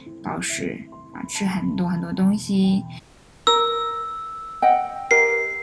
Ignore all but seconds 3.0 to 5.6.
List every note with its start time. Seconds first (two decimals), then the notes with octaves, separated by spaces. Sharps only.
3.47 A#4 E6
4.62 D#5 F#5 G5
5.11 G4 A#4 C7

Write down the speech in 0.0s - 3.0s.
暴食啊，吃很多很多东西，